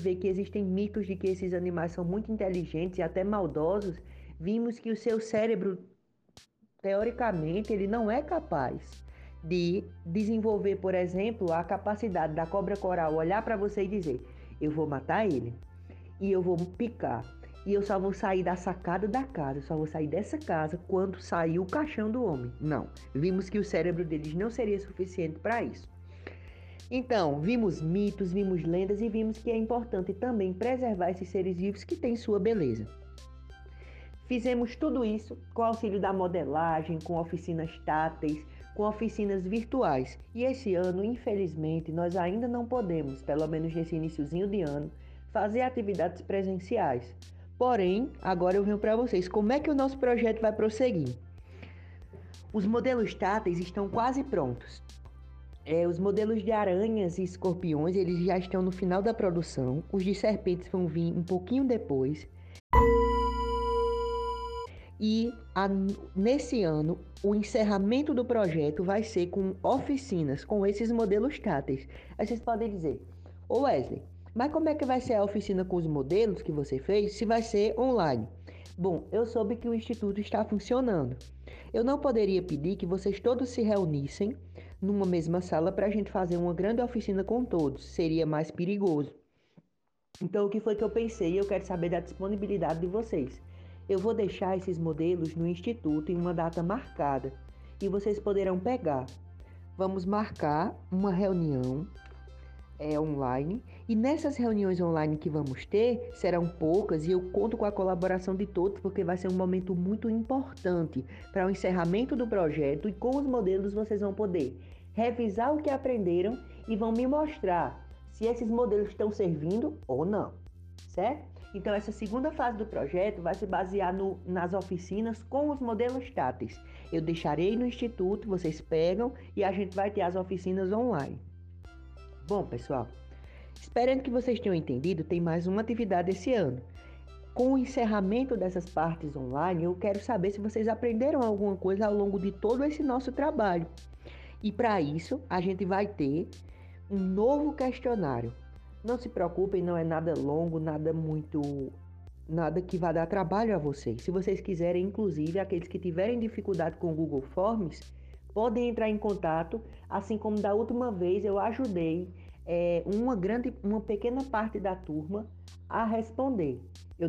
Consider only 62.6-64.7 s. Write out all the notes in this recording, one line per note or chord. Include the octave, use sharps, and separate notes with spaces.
A#1 C4 A#4 B5